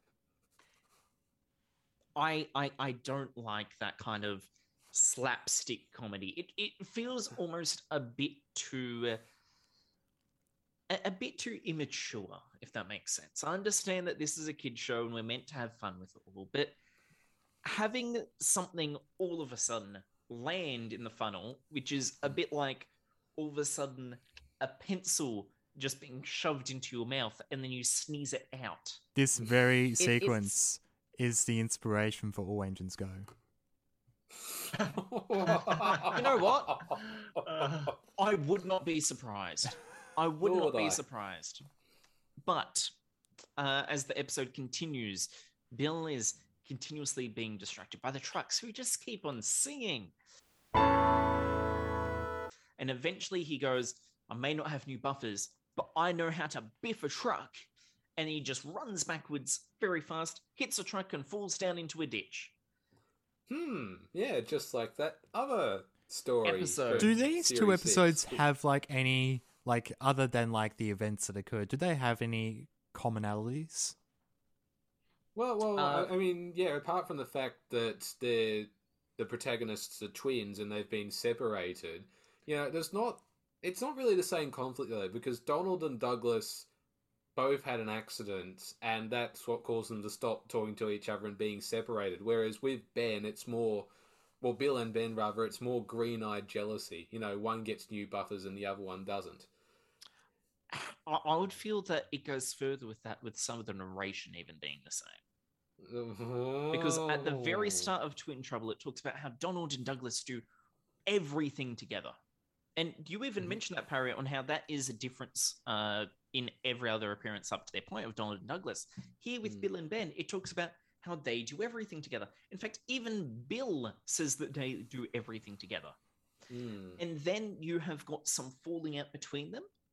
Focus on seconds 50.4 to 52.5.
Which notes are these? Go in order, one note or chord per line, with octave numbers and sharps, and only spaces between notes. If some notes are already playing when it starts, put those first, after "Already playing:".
E2 A2 C#4 A4 B4 E5 A5 B5